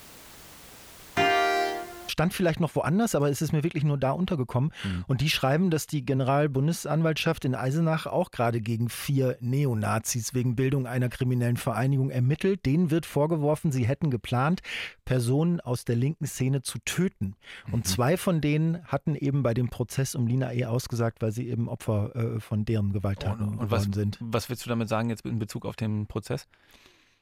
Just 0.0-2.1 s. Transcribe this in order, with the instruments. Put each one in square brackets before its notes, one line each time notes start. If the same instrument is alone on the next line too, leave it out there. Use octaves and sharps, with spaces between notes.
[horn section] A#3 D#4 G4 [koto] F4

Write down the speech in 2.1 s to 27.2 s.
Stand vielleicht noch woanders, aber es ist mir wirklich nur da untergekommen. Mhm. Und die schreiben, dass die Generalbundesanwaltschaft in Eisenach auch gerade gegen vier Neonazis wegen Bildung einer kriminellen Vereinigung ermittelt. Denen wird vorgeworfen, sie hätten geplant, per Personen aus der linken Szene zu töten. Und mhm. zwei von denen hatten eben bei dem Prozess um Lina E. ausgesagt, weil sie eben Opfer äh, von deren Gewalttaten und, und was, sind. Was willst du damit sagen jetzt in Bezug auf den Prozess?